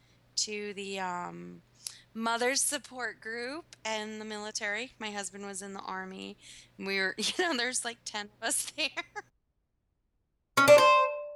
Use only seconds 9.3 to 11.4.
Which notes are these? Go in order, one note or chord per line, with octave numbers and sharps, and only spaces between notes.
C#4
D4
C5